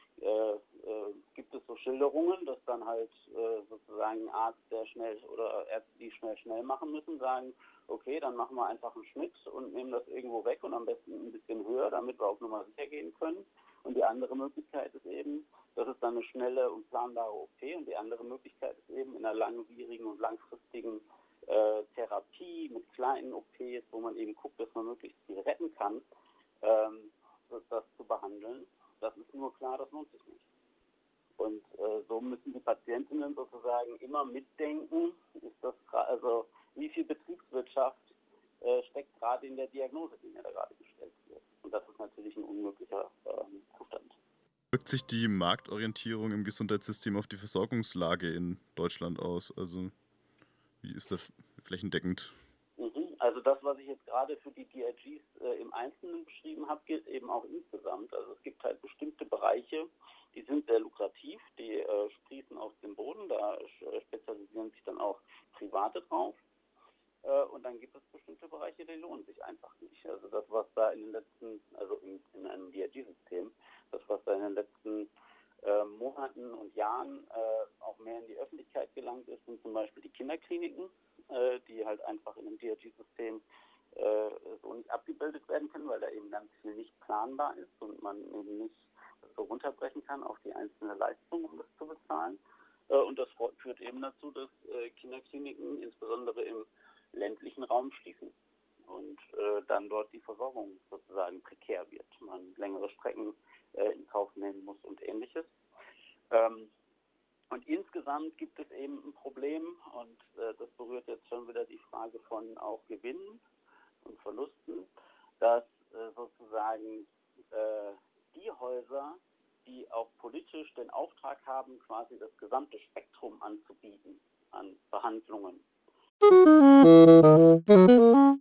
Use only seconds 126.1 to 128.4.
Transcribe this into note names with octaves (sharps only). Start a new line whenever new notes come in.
G#4
F#4
D#4
C#4
E3
E3
D#3
E3
G#3
F#3
B3
A#3
C#4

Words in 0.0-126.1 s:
äh, äh, gibt es so Schilderungen, dass dann halt äh, sozusagen Arzt, der schnell oder Ärzte, die schnell schnell machen müssen, sagen, okay, dann machen wir einfach einen Schnitt und nehmen das irgendwo weg und am besten ein bisschen höher, damit wir auch nochmal sicher gehen können. Und die andere Möglichkeit ist eben, das ist dann eine schnelle und planbare OP und die andere Möglichkeit ist eben in einer langwierigen und langfristigen äh, Therapie mit kleinen OPs, wo man eben guckt, dass man möglichst viel retten kann, ähm, das zu behandeln. Das ist nur klar, das lohnt sich nicht. Und äh, so müssen die Patientinnen sozusagen immer mitdenken, ist das also wie viel Betriebswirtschaft äh, steckt gerade in der Diagnose, die mir da gerade gestellt wird. Und das ist natürlich ein unmöglicher äh, Zustand. Wirkt sich die Marktorientierung im Gesundheitssystem auf die Versorgungslage in Deutschland aus? Also wie ist das flächendeckend? Also das, was ich jetzt gerade für die DRGs äh, im Einzelnen beschrieben habe, gilt eben auch insgesamt. Also es gibt halt bestimmte Bereiche, die sind sehr lukrativ, die äh, sprießen aus dem Boden, da äh, spezialisieren sich dann auch Private drauf. Äh, und dann gibt es bestimmte Bereiche, die lohnen sich einfach nicht. Also das, was da in den letzten, also in, in einem DRG-System, das, was da in den letzten äh, Monaten und Jahren äh, auch mehr in die Öffentlichkeit gelangt ist, sind zum Beispiel die Kinderkliniken äh, die halt einfach in einem DRG-System äh, so nicht abgebildet werden können, weil da eben ganz viel nicht planbar ist und man eben nicht so runterbrechen kann auf die einzelne Leistung, um das zu bezahlen. Äh, und das führt eben dazu, dass äh, Kinderkliniken insbesondere im ländlichen Raum schließen und äh, dann dort die Versorgung sozusagen prekär wird. Man längere Strecken in Kauf nehmen muss und ähnliches. Ähm, und insgesamt gibt es eben ein Problem und das berührt jetzt schon wieder die Frage von auch Gewinnen und Verlusten, dass sozusagen die Häuser, die auch politisch den Auftrag haben, quasi das gesamte Spektrum anzubieten an Behandlungen.